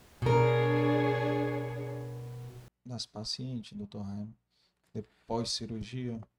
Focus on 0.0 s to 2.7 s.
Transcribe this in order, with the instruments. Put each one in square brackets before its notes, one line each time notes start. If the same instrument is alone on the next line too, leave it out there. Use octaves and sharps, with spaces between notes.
[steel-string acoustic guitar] B2 A#4 [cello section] D4 G#4 C#5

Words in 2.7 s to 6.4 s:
das pacientes, doutor Raimo? Depois cirurgia?